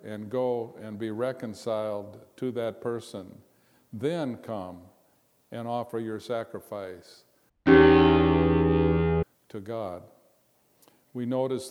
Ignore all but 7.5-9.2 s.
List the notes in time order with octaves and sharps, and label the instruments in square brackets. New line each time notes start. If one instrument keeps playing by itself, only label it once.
[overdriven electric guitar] E2 [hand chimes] C#4 D#4 G4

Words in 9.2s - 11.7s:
to God. We notice